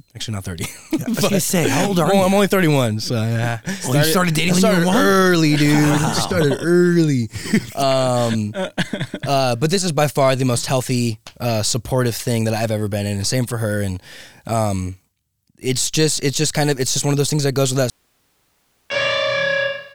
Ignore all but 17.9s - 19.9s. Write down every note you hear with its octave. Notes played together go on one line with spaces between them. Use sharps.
C#5 D5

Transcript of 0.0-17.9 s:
Actually, not thirty. I was gonna say, how old are Well, I'm only thirty one. So yeah. Oh, you started dating I when you were early, dude. Started early. Um, uh, but this is by far the most healthy, uh, supportive thing that I've ever been in, and same for her. And um, it's just it's just kind of it's just one of those things that goes without